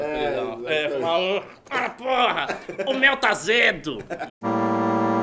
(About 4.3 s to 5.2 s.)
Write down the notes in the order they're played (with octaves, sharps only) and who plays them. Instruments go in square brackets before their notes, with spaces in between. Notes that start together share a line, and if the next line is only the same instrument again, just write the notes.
[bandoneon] A2 G3 A#3